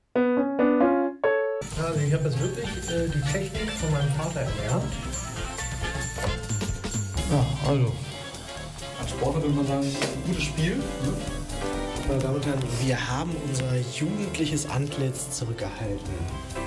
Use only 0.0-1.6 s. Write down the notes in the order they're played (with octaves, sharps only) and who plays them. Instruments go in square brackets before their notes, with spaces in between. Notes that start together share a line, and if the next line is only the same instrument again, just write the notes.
[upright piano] B3
C#4
B3 D4
C#4 F4
A4 C#5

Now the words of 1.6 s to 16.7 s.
Also ich habe jetzt wirklich äh, die Technik von meinem Vater erlernt. Ja, also. Als Sportler würde man sagen, ein gutes Spiel. Ne? Meine Damen und Herren, wir haben unser jugendliches Antlitz zurückgehalten.